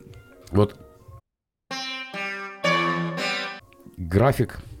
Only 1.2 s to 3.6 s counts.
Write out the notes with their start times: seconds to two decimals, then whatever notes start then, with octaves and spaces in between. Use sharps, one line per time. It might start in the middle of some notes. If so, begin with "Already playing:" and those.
1.71 C4
2.14 G3
2.64 E2 C#5 D5
3.17 G3 B3 C4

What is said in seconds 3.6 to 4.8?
график